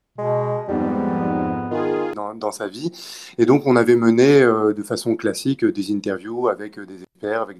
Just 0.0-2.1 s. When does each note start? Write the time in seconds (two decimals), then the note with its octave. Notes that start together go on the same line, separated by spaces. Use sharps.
0.18 B2 G#3
0.68 F2 G#2 G3 B3
1.71 D#3 F4 G#4